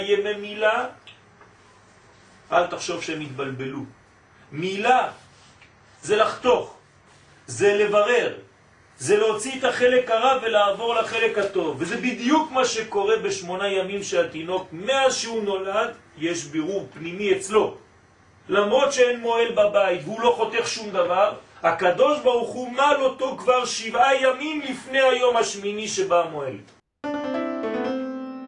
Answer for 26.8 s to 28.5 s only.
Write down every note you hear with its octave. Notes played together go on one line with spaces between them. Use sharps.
D4
D4
C4
E4
A3
B3
C4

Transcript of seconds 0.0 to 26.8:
ימי מילה, אל תחשוב שהם התבלבלו. מילה זה לחתוך, זה לברר, זה להוציא את החלק הרע ולעבור לחלק הטוב. וזה בדיוק מה שקורה בשמונה ימים שהתינוק, מאז שהוא נולד, יש בירור פנימי אצלו. למרות שאין מועל בבית והוא לא חותך שום דבר, הקדוש ברוך הוא מל אותו כבר שבעה ימים לפני היום השמיני שבא המועל.